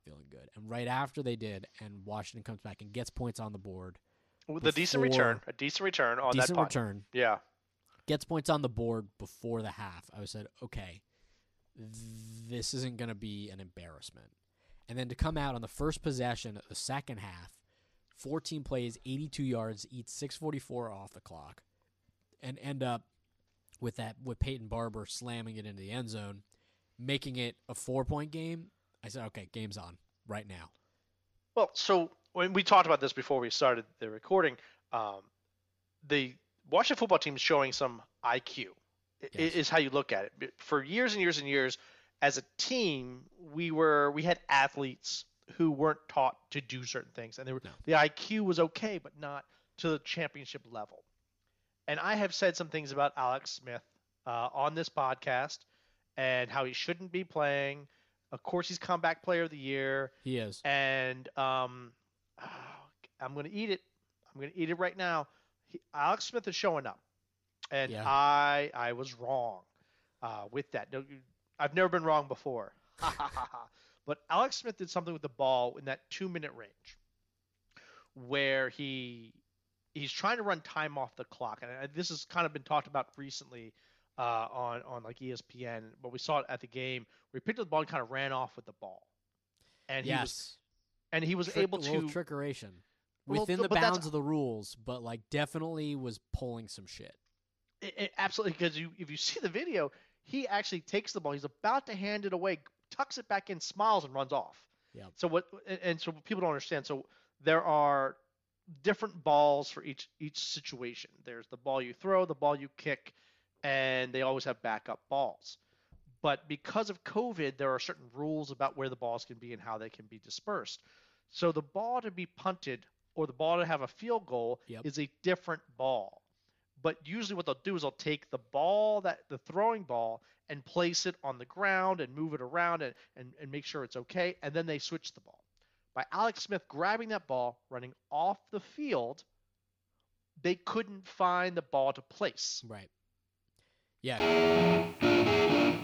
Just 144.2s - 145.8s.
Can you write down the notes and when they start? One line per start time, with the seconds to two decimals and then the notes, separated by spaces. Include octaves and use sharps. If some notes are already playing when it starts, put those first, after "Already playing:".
Already playing: E4 G#4
144.56 F3
145.02 A2 D4 F4
145.26 E4 G#4
145.49 E3 D4 F4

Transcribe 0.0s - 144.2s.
feeling good. And right after they did, and Washington comes back and gets points on the board, With a decent return, a decent return on decent that punt. return, Yeah. gets points on the board before the half. I said, okay, this isn't going to be an embarrassment. And then to come out on the first possession of the second half, 14 plays, 82 yards, eat 644 off the clock, and end up with that with Peyton Barber slamming it into the end zone, making it a four point game. I said, okay, game's on right now. Well, so when we talked about this before we started the recording, um, the Washington football team is showing some IQ. Yes. Is how you look at it. For years and years and years, as a team, we were we had athletes who weren't taught to do certain things, and they were, No. the IQ was okay, but not to the championship level. And I have said some things about Alex Smith uh, on this podcast and how he shouldn't be playing. Of course, he's comeback player of the year He is. and um, I'm going to eat it. I'm going to eat it right now. He, Alex Smith is showing up, and Yeah. I I was wrong uh, with that. No, I've never been wrong before. but Alex Smith did something with the ball in that two minute range, where he he's trying to run time off the clock, and this has kind of been talked about recently uh, on on like ESPN. But we saw it at the game where he picked up the ball and kind of ran off with the ball, and he was yes. and he was Trick- able to trickeration Well, within th- the bounds of the rules, but like definitely was pulling some shit. it, it- absolutely because you if you see the video, he actually takes the ball. He's about to hand it away, tucks it back in, smiles, and runs off. Yeah. So what? And, so people don't understand. So there are different balls for each each situation. There's the ball you throw, the ball you kick, and they always have backup balls. But because of COVID, there are certain rules about where the balls can be and how they can be dispersed. So the ball to be punted or the ball to have a field goal Yep. is a different ball. But usually what they'll do is they'll take the ball that the throwing ball and place it on the ground and move it around and, and, and make sure it's okay, and then they switch the ball. By Alex Smith grabbing that ball, running off the field, they couldn't find the ball to place. Right. Yeah,